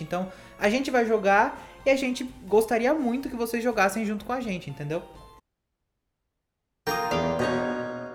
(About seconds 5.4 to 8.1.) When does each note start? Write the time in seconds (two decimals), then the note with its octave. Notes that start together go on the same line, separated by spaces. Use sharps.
6.87 A#3 F4 G5 A#5 D#6
7.11 E2 F5 G5
7.39 B2 C#4 D#4 C#5